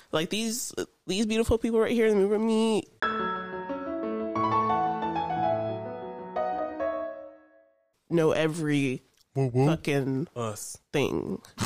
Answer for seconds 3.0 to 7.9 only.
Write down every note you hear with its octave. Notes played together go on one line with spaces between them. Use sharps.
A3 E6 G#6
F#3
F#3
F#3
C#4
E4
A3
E4
A2 C#6
B5
A3 A5 C#6
E3 F#5 A5
A3
E3 A5
E3 G#5
F#5
A2
E5 G#5
A2
F#3
B3
F#3
F#3
B3 D#5 F#5
D#4
D#5
D#4
C#5 E5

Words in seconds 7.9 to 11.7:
know every fucking Us. thing.